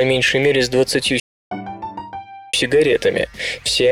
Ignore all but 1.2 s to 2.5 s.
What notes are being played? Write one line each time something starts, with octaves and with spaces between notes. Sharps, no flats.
A2 G3 D4 F#5
G5
A5
A#5
G5